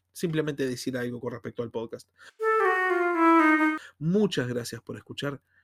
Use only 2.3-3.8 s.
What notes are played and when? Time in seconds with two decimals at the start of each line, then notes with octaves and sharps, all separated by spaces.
2.40 A4
2.60 G4
2.65 F#4
2.90 F4
3.15 E4
3.40 D#4
3.58 D#4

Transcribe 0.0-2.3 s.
simplemente decir algo con respecto al podcast.